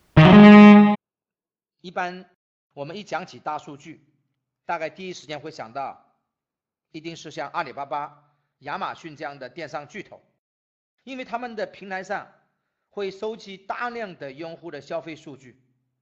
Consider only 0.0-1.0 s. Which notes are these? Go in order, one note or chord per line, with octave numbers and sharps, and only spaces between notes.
D#3
F#3
G#3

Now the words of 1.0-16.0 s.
一般我们一讲起大数据，大概第一时间会想到，一定是像阿里巴巴、亚马逊这样的电商巨头，因为他们的平台上会收集大量的用户的消费数据。